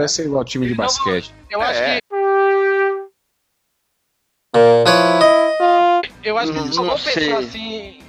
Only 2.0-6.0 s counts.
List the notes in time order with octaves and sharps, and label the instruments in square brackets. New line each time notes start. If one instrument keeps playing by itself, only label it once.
[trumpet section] G4
[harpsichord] A#2 [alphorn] A#3
[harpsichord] F3 B4 C#5 [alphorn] E4
[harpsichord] D#5
[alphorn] F4